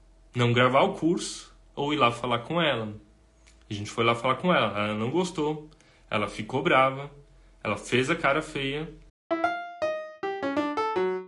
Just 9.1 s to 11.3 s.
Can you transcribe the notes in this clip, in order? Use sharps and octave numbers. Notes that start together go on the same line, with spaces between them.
E4
F5
D#5
G4
C#4
D4
A4
F#3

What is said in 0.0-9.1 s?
Não gravar o curso ou ir lá falar com ela. A gente foi lá falar com ela, ela não gostou, ela ficou brava, ela fez a cara feia,